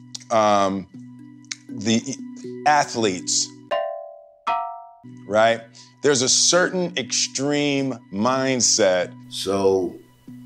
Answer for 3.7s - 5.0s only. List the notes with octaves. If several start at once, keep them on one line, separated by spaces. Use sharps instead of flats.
D5 E5 F5 G5 C6
F5 F#5 A#5 D6 E6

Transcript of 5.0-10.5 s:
right? There's a certain extreme mindset. So,